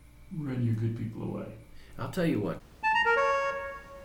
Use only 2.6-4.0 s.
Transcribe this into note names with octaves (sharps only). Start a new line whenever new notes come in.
A5
A#5
A#4
C#5